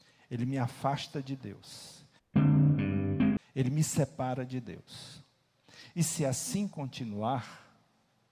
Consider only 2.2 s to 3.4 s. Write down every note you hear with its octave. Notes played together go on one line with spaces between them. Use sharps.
D3 G#3 C4
G2
G#3 C4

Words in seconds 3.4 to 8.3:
Ele me separa de Deus. E se assim continuar,